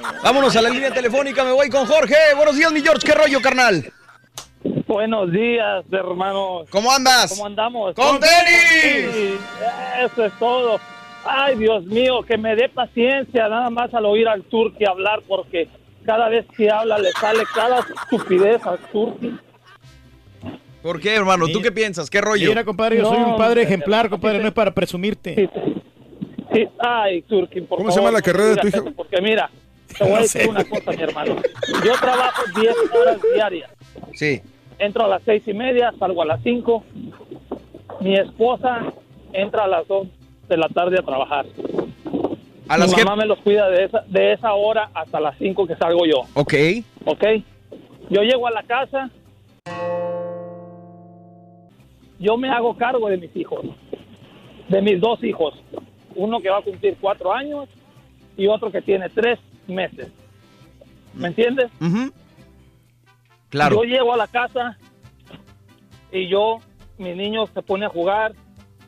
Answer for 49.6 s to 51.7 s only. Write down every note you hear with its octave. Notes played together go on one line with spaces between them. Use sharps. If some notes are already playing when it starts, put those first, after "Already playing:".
A2 F3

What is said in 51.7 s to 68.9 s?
yo me hago cargo de mis hijos, de mis dos hijos. Uno que va a cumplir cuatro años y otro que tiene tres meses. ¿Me entiendes? Claro. Yo llego a la casa y yo, mi niño se pone a jugar,